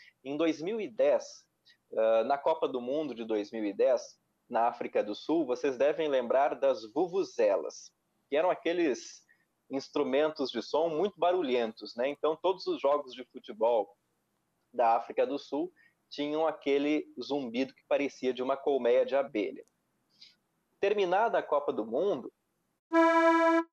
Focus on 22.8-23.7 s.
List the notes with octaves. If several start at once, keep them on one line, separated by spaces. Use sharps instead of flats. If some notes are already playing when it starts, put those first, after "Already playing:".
E4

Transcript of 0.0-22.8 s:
Em 2010, uh, na Copa do Mundo de 2010, na África do Sul, vocês devem lembrar das vuvuzelas, que eram aqueles instrumentos de som muito barulhentos, né? Então todos os jogos de futebol da África do Sul tinham aquele zumbido que parecia de uma colmeia de abelha. Terminada a Copa do Mundo,